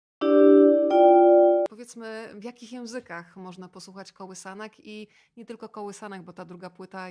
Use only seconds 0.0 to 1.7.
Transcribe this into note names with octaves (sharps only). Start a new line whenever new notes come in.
D4 E4 G4 D5
F4 D5 G5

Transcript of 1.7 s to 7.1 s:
Powiedzmy, w jakich językach można posłuchać kołysanek i nie tylko kołysanek, bo ta druga płyta